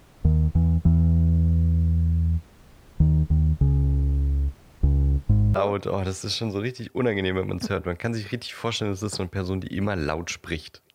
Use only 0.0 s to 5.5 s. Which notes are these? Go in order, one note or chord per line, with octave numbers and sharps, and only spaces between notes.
D#2 D#3
E2 E3
E2 E3
D#2 D#3
D#2 D#3
C#2 C#3
C#2 C#3
G#1 G#2